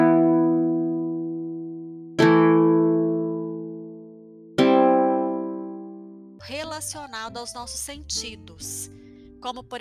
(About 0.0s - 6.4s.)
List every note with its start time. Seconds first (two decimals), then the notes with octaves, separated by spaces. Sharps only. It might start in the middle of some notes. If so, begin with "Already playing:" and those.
Already playing: E3 B3 E4
2.19 E3 A3 E4
4.58 G3 C4 E4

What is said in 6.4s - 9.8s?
relacionado aos nossos sentidos, como por